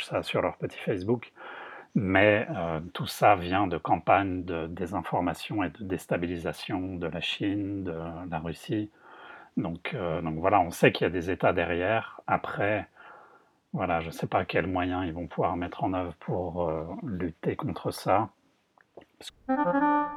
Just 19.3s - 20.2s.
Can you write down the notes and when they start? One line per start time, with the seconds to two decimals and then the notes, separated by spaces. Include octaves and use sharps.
19.49 C4
19.57 D4
19.65 F3
19.73 C#4
19.81 D4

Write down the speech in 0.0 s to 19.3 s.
ça sur leur petit Facebook. Mais euh, tout ça vient de campagnes de désinformation et de déstabilisation de la Chine, de la Russie. Donc, euh, donc voilà, on sait qu'il y a des États derrière. Après, voilà, je ne sais pas quels moyens ils vont pouvoir mettre en œuvre pour euh, lutter contre ça. Parce